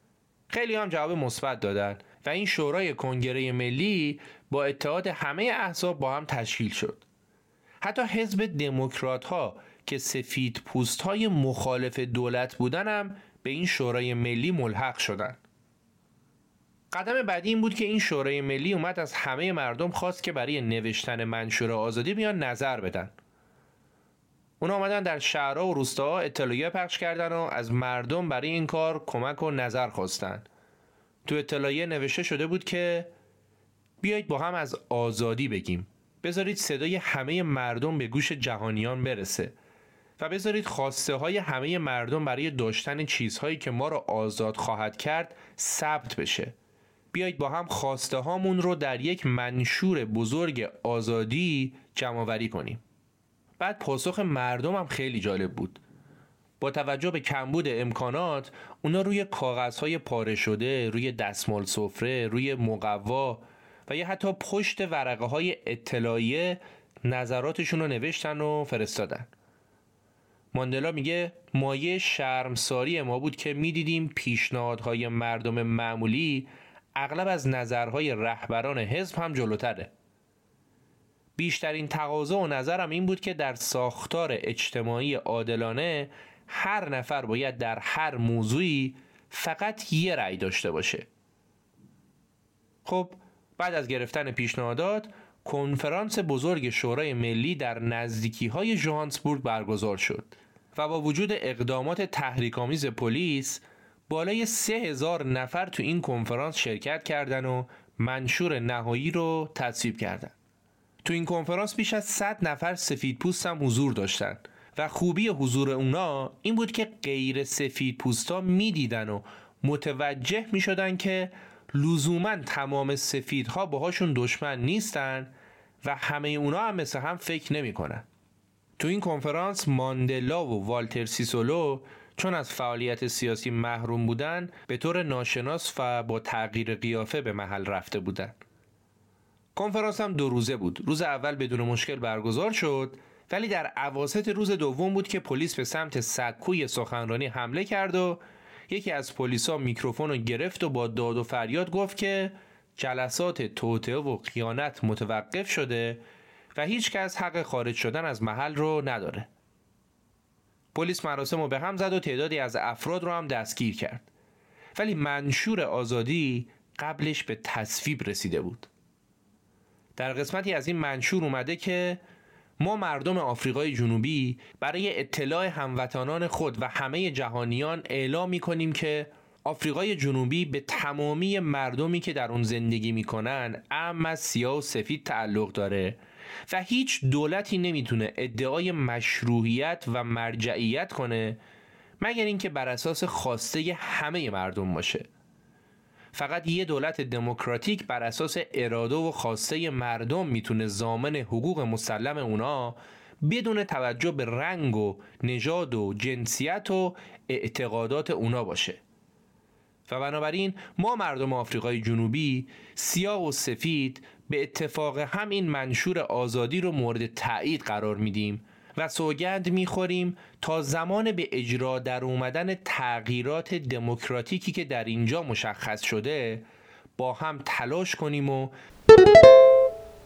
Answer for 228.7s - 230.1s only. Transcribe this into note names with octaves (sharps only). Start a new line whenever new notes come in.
A4
F#4
G#4
E5
C5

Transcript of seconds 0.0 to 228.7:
خیلی هم جواب مثبت دادن و این شورای کنگره ملی با اتحاد همه احزاب با هم تشکیل شد. حتی حزب دموکرات ها که سفید پوست های مخالف دولت بودن هم به این شورای ملی ملحق شدن. قدم بعدی این بود که این شورای ملی اومد از همه مردم خواست که برای نوشتن منشور آزادی بیان نظر بدن. اونا آمدن در شهرها و روستاها اطلاعیه پخش کردن و از مردم برای این کار کمک و نظر خواستن. تو اطلاعیه نوشته شده بود که بیایید با هم از آزادی بگیم. بذارید صدای همه مردم به گوش جهانیان برسه و بذارید خواسته های همه مردم برای داشتن چیزهایی که ما را آزاد خواهد کرد ثبت بشه. بیایید با هم خواسته هامون رو در یک منشور بزرگ آزادی جمع کنیم. بعد پاسخ مردم هم خیلی جالب بود. با توجه به کمبود امکانات اونا روی کاغذهای پاره شده روی دستمال سفره روی مقوا و یا حتی پشت ورقه های اطلاعیه نظراتشون رو نوشتن و فرستادن. ماندلا میگه مایه شرمساری ما بود که می‌دیدیم پیشنهادهای مردم معمولی اغلب از نظرهای رهبران حزب هم جلوتره. بیشترین تقاضا و نظرم این بود که در ساختار اجتماعی عادلانه هر نفر باید در هر موضوعی فقط یه رأی داشته باشه خب بعد از گرفتن پیشنهادات کنفرانس بزرگ شورای ملی در نزدیکی های جوهانسبورگ برگزار شد و با وجود اقدامات تحریک‌آمیز پلیس بالای سه هزار نفر تو این کنفرانس شرکت کردن و منشور نهایی رو تصویب کردند. تو این کنفرانس بیش از 100 نفر سفید پوست هم حضور داشتن و خوبی حضور اونا این بود که غیر سفید پوستا می‌دیدن و متوجه می شدن که لزوما تمام سفیدها باهاشون دشمن نیستن و همه اونا هم مثل هم فکر نمی کنن. تو این کنفرانس ماندلا و والتر سیسولو چون از فعالیت سیاسی محروم بودن به طور ناشناس و با تغییر قیافه به محل رفته بودند. کنفرانس هم دو روزه بود روز اول بدون مشکل برگزار شد ولی در عواسط روز دوم بود که پلیس به سمت سکوی سخنرانی حمله کرد و یکی از پلیسا میکروفون رو گرفت و با داد و فریاد گفت که جلسات توطعه و خیانت متوقف شده و هیچ کس حق خارج شدن از محل رو نداره. پلیس مراسم رو به هم زد و تعدادی از افراد رو هم دستگیر کرد. ولی منشور آزادی قبلش به تصویب رسیده بود. در قسمتی از این منشور اومده که ما مردم آفریقای جنوبی برای اطلاع هموطنان خود و همه جهانیان اعلام می کنیم که آفریقای جنوبی به تمامی مردمی که در اون زندگی می‌کنن اما سیاه و سفید تعلق داره و هیچ دولتی نمی‌تونه ادعای مشروعیت و مرجعیت کنه مگر اینکه بر اساس خواسته همه مردم باشه. فقط یه دولت دموکراتیک بر اساس اراده و خواسته مردم می‌تونه زامن حقوق مسلم اونا بدون توجه به رنگ و نژاد و جنسیت و اعتقادات اونا باشه. و بنابراین ما مردم آفریقای جنوبی سیاه و سفید به اتفاق همین منشور آزادی رو مورد تایید قرار میدیم. و سوگند می‌خوریم تا زمان به اجرا در اومدن تغییرات دموکراتیکی که در اینجا مشخص شده با هم تلاش کنیم و